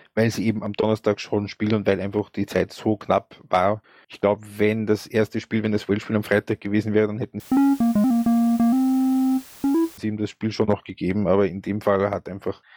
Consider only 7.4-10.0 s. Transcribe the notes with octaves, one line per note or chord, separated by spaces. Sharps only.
C4
C#4
A#3
G#3
C4
A#3
A#3
A#3
C4
C#4
E4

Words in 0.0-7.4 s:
weil sie eben am Donnerstag schon spielen und weil einfach die Zeit so knapp war. Ich glaube, wenn das erste Spiel, wenn das Weltspiel am Freitag gewesen wäre, dann hätten